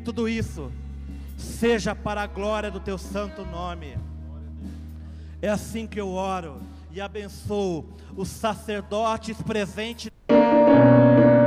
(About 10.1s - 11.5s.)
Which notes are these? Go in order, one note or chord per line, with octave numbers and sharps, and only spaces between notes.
A#3 D4
D4
C#4
B2 D4
A#3 D4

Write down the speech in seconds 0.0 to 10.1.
tudo isso seja para a glória do teu santo nome. É assim que eu oro e abençoo os sacerdotes presentes